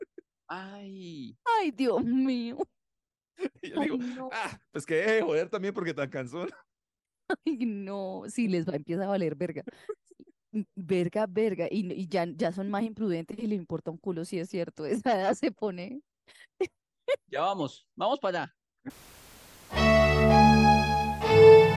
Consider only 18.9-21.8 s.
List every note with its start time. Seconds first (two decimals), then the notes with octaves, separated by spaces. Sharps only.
19.73 D2 A3 F#4 E5
20.30 G#5
21.23 G#2 D3 E3 A4